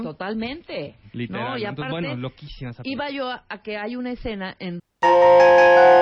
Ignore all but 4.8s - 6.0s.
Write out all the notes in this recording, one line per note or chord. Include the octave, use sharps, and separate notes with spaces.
F3 A#5
A#5
G#5
G#5
F#5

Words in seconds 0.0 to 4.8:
Totalmente. Literal. No, y Entonces, bueno, loquísima esa Iba yo a, a que hay una escena en